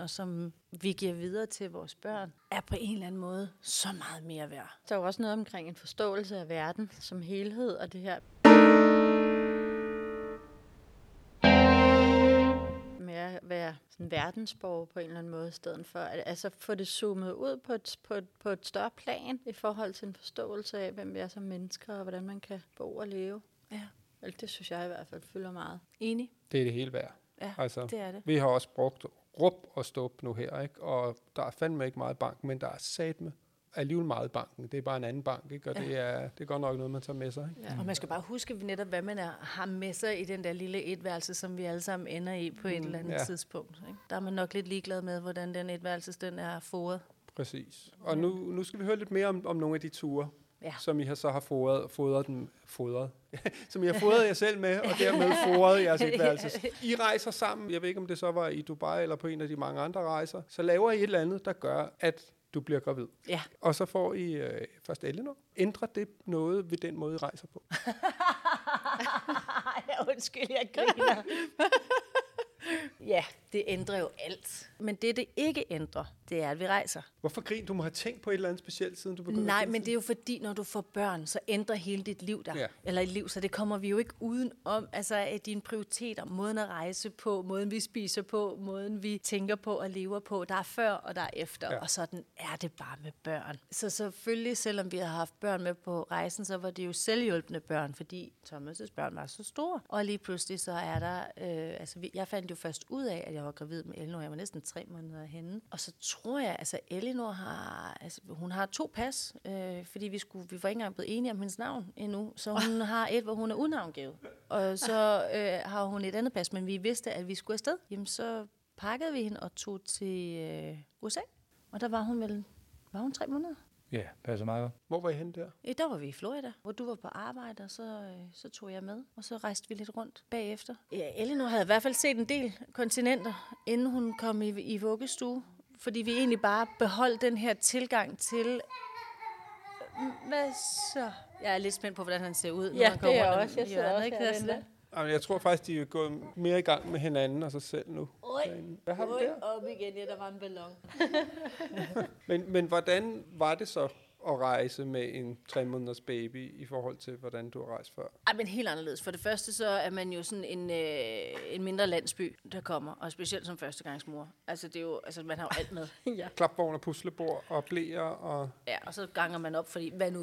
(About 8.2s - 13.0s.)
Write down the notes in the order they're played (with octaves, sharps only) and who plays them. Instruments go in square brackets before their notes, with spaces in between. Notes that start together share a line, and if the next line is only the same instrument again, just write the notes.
[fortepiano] A3 D4 D#4 A#4
[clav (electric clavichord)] E2 G5 A#5 [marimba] G#3 [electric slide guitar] C4 [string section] A#4 C5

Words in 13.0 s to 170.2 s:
med at være sådan verdensborger på en eller anden måde, i stedet for at altså, få det zoomet ud på et, på, et, på et større plan i forhold til en forståelse af, hvem vi er som mennesker, og hvordan man kan bo og leve. Ja. Eller det synes jeg i hvert fald fylder meget. Enig? Det er det hele værd. Ja, Altså, det er det. Vi har også brugt rup og stop nu her, ikke? og der er fandme ikke meget i banken, men der er satme alligevel meget banken. Det er bare en anden bank, ikke? og ja. det, er, det er godt nok noget, man tager med sig. Ikke? Ja. Og man skal bare huske netop, hvad man er, har med sig i den der lille etværelse, som vi alle sammen ender i på et eller andet ja. ja. tidspunkt. Ikke? Der er man nok lidt ligeglad med, hvordan den etværelse den er foret. Præcis. Og nu, nu skal vi høre lidt mere om, om nogle af de ture, Ja. som I har så har fodret, fodret dem, fodret, som I har fodret jer selv med, og dermed fodret jeres etværelses. I rejser sammen, jeg ved ikke, om det så var i Dubai eller på en af de mange andre rejser, så laver I et eller andet, der gør, at du bliver gravid. Ja. Og så får I øh, først Elinor. Ændrer det noget ved den måde, I rejser på? Ej, undskyld, jeg griner. ja, det ændrer jo alt. Men det, det ikke ændrer, det er, at vi rejser. Hvorfor grin? Du må have tænkt på et eller andet specielt, siden du begyndte Nej, at men det er jo fordi, når du får børn, så ændrer hele dit liv der. Ja. Eller et liv, så det kommer vi jo ikke uden om. Altså at dine prioriteter, måden at rejse på, måden vi spiser på, måden vi tænker på og lever på. Der er før og der er efter, Ja. og sådan er det bare med børn. Så selvfølgelig, selvom vi har haft børn med på rejsen, så var det jo selvhjælpende børn, fordi Thomas' børn var så store. Og lige pludselig så er der, øh, altså jeg fandt jo først ud af, at jeg var gravid med Elinor. Jeg var næsten tre måneder henne. Og så tror jeg, altså Elinor har, altså hun har to pas, øh, fordi vi, skulle, vi var ikke engang blevet enige om hendes navn endnu. Så hun har et, hvor hun er unavngivet. Og så øh, har hun et andet pas, men vi vidste, at vi skulle afsted. Jamen så pakkede vi hende og tog til øh, USA. Og der var hun vel, var hun tre måneder? Ja, passer meget godt. Hvor var I henne der? Ja, der var vi i Florida, hvor du var på arbejde, og så, øh, så tog jeg med, og så rejste vi lidt rundt bagefter. Ja, Elinor havde i hvert fald set en del kontinenter, inden hun kom i, i vuggestue, fordi vi egentlig bare beholdt den her tilgang til... Hvad så? Jeg er lidt spændt på, hvordan han ser ud, når Ja, han går det er jeg også. Jeg sidder også ikke? Jamen, jeg tror faktisk, de er gået mere i gang med hinanden og sig selv nu. Oj, Hvad har du oj, der? op igen, ja, der var en ballon. Men, men hvordan var det så at rejse med en tre måneders baby i forhold til, hvordan du har rejst før? Ej, men helt anderledes. For det første, så er man jo sådan en, øh, en mindre landsby, der kommer, og specielt som førstegangsmor. Altså, det er jo, altså, man har jo alt med. ja. Klapvogn og puslebord og blæer, og Ja, og så ganger man op, fordi hvad nu